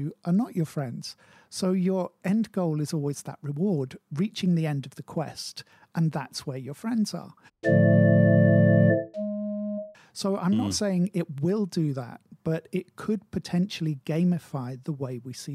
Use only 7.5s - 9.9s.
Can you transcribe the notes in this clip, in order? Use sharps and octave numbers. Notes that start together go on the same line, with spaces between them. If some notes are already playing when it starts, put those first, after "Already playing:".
A2 D3 F3 A3 D5
G#3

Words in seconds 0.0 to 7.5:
you are not your friends. So your end goal is always that reward, reaching the end of the quest, and that's where your friends are.